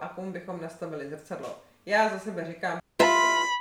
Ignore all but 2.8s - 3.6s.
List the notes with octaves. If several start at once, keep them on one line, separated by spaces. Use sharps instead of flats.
F4 E5 B5